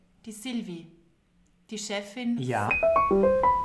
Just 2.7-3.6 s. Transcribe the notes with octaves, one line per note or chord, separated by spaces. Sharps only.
D#7
E5
C#6
G3
C5
B5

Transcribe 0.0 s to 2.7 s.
die Sylvie, die Chefin Ja.